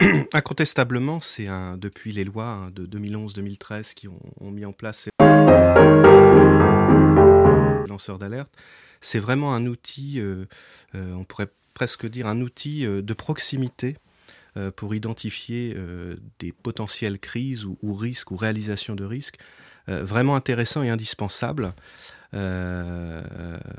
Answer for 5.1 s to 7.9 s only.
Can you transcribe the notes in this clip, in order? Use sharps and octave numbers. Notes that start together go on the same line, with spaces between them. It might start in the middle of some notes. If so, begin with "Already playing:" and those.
D#3 G#3 C#5 F5
F2 C5 D#5
D#3 G#3 A#4 C#5
G1 G4 A#4
F2 D#3 G#3
G1
F2 D#3 G#3
F1 G4
D#2 C#3 G#3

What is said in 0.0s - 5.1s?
Incontestablement, c'est un, depuis les lois hein, de 2011-2013 qui ont, mis en place ces